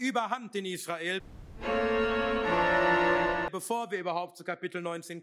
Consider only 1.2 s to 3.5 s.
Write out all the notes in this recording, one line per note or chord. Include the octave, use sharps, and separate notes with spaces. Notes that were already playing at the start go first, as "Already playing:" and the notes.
A3 A#3 C4 C#5
E3 F3 D4 C#5 A#5